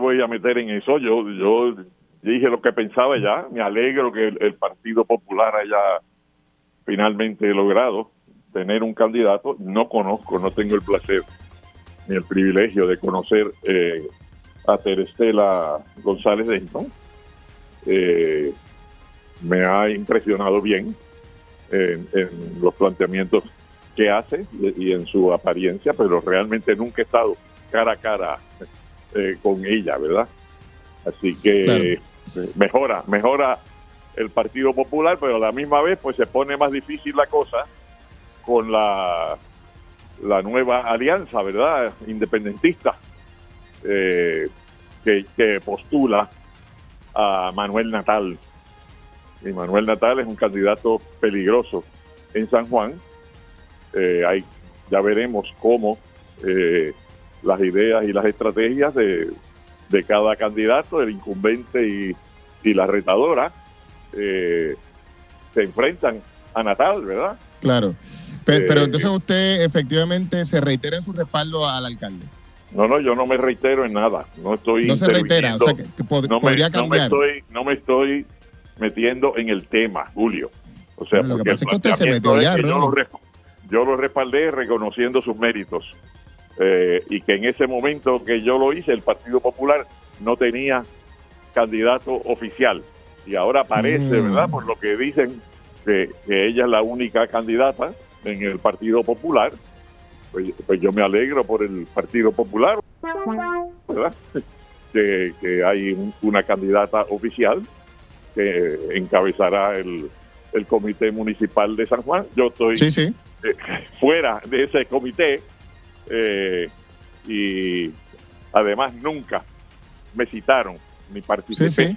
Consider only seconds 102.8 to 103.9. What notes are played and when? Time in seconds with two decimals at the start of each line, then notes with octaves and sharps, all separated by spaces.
103.03 E4
103.15 G4
103.26 A3
103.37 F4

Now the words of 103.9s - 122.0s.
¿verdad? que, hay una candidata oficial que encabezará el, Comité Municipal de San Juan. Yo estoy eh, fuera de ese comité eh, y además nunca me citaron ni participé